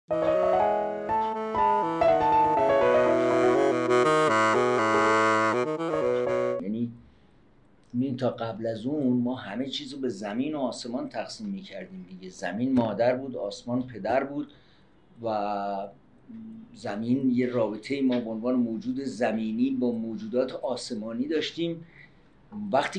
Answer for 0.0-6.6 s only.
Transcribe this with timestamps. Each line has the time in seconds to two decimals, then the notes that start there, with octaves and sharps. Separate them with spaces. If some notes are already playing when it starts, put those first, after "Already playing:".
0.11 E3 D#5
0.22 C#5
0.27 D#5
0.35 F#3
0.43 E5
0.53 F#5
0.60 G#3 G#5
1.09 A3 A5
1.34 A3
1.55 B5
1.58 G#3 A5
1.83 E3
2.01 E5
2.07 D#3 F#5
2.21 A5
2.32 A5
2.44 A5
2.57 C#3 E5
2.69 C#5
2.81 B2 B4
2.94 D#5
3.06 E4
3.31 E4
3.43 F#4
3.55 C#3
3.72 B2
3.88 B2
4.04 D#3
4.29 A2
4.54 B2 G#4
4.78 A2
4.94 G#4
5.03 A4
5.53 B2
5.65 D#3
5.78 E3
5.90 D#3 C#5
6.02 B2 B4
6.27 B2 C#5